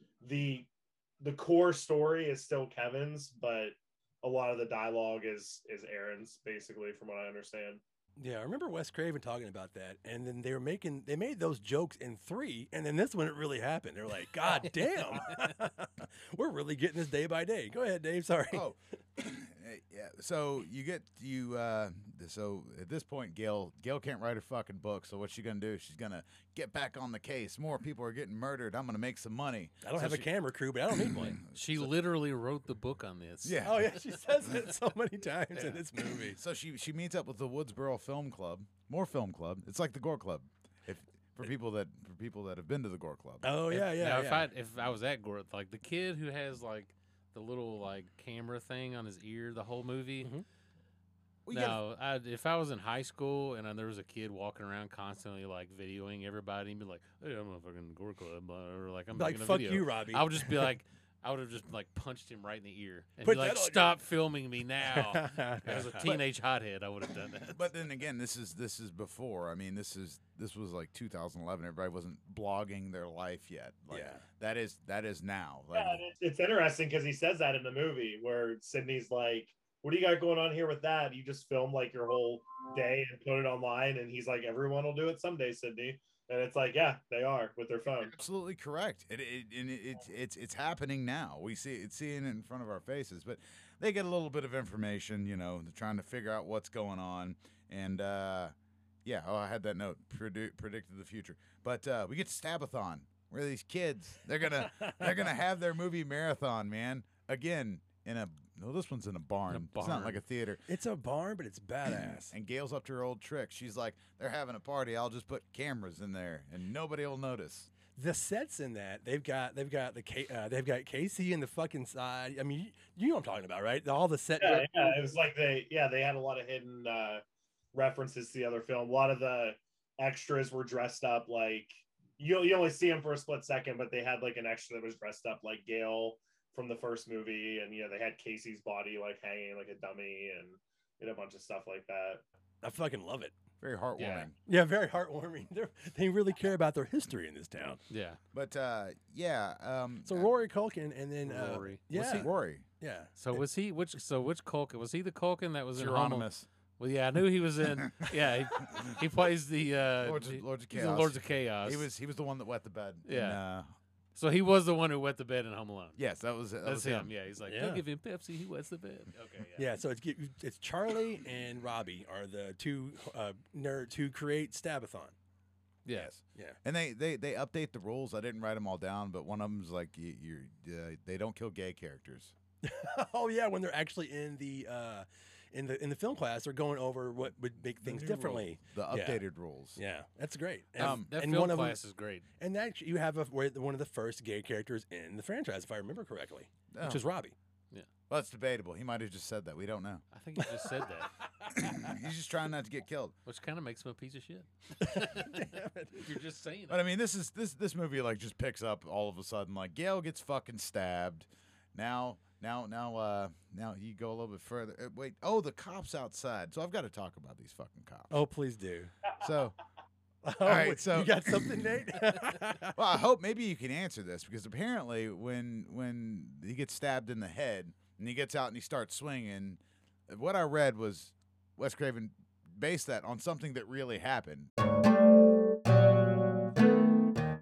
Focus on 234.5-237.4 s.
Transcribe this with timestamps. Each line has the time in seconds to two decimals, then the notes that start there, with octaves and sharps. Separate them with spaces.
234.58 D2 G#2 C#5
234.84 G3 A3 C5
235.65 A#2 F#3 G3
236.56 D#3 A3 B3
237.16 D#2 D#3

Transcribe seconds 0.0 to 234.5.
the the core story is still Kevin's, but a lot of the dialogue is is Ehren's, basically, from what I understand. Yeah, I remember Wes Craven talking about that, and then they were making they made those jokes in three, and then this one it really happened. They're like, "God damn, we're really getting this day by day." Go ahead, Dave. Sorry. Oh, yeah. So you get you. Uh, so at this point, Gale Gale can't write her fucking book. So what's she gonna do? She's gonna get back on the case. More people are getting murdered. I'm gonna make some money. I don't So have a camera crew, but I don't need one. She literally wrote the book on this. Yeah. Oh yeah, she says it so many times in this movie. So she she meets up with the Woodsboro Film Club. More Film Club. It's like the Gore Club. If for people that for people that have been to the Gore Club. Oh yeah, yeah. now, yeah. if I if I was at Gore, like the kid who has like the little like camera thing on his ear the whole movie. Mm-hmm. We gotta- no, I, if I was in high school and uh, there was a kid walking around constantly like videoing everybody and be like, "Hey, I'm a fucking gore club," or like I'm Like, making a "Fuck video," you, Robbie. I would just be like, I would have just like punched him right in the ear and Put be like, that on your- "Stop filming me now!" As a teenage hothead, I would have done that. But then again, this is this is before. I mean, this is this was like 2011. Everybody wasn't blogging their life yet. Like, Yeah. That is that is now. Like, Yeah, it's, it's interesting because he says that in the movie where Sidney's like, "What do you got going on here with that? You just film like your whole day and put it online." And he's like, "Everyone will do it someday, Sidney." And it's like, yeah, they are with their phone. absolutely correct. It, it, and it, it's it's it's happening now. We see it's seeing it in front of our faces. But they get a little bit of information. You know, they're trying to figure out what's going on. And uh, yeah, oh, I had that note. Predict, predicted the future. But uh, we get to Stabathon. Where these kids? They're gonna they're gonna have their movie marathon, man. Again in a no, this one's in a barn. It's not like a theater. It's a barn, but it's badass. And Gale's up to her old trick. She's like, they're having a party. I'll just put cameras in there, and nobody will notice. the sets in that they've got they've got the K, uh, they've got Casey in the fucking side. I mean, you, you know what I'm talking about, right? All the set. Yeah, yeah, it was like they, yeah, they had a lot of hidden uh, references to the other film. A lot of the extras were dressed up like you. You only see them for a split second, but they had like an extra that was dressed up like Gale from the first movie, and you know they had Casey's body like hanging like a dummy, and and a bunch of stuff like that. I fucking love it. Very heartwarming. Yeah, very heartwarming. They're, they really care about their history in this town. Yeah. But uh, yeah, um, So Rory Culkin and then uh, Rory. Yeah, he- Rory yeah. So was he which? So which Culkin was he? The Culkin that was in Home Well, yeah, I knew he was in. Yeah, he, he plays the uh, Lords of- he- Lords of he's in Chaos. Lords of Chaos. He was he was the one that wet the bed. in, Yeah. uh, so he was the one who wet the bed in Home Alone. yes, that was that That's was him. Yeah, he's like, Yeah. don't give him Pepsi. He wets the bed. Okay, yeah. Yeah, so it's it's Charlie and Robbie are the two uh, nerds who create Stabathon. Yes. Yeah, And they, they they update the rules. I didn't write them all down, but one of them's like you, you're uh, they don't kill gay characters. oh yeah, when they're actually in the uh, in the in the film class, they're going over what would make things new differently. The Yeah. updated rules. Yeah, that's great. And, Um, That and film one of them, class is great. and that you have a, one of the first gay characters in the franchise, if I remember correctly, Oh. which is Robbie. Yeah. Well, it's debatable. He might have just said that. We don't know. I think he just said that, He's just trying not to get killed. which kind of makes him a piece of shit. You're just saying But it. I mean, this is this this movie like just picks up all of a sudden. Like Gale gets fucking stabbed. Now now now uh now you go a little bit further. Uh, wait, oh the cops outside. So I've got to talk about these fucking cops. Oh, please do. So All right, so- you got something, Nate? well, I hope maybe you can answer this because apparently when when he gets stabbed in the head and he gets out and he starts swinging, what I read was Wes Craven based that on something that really happened.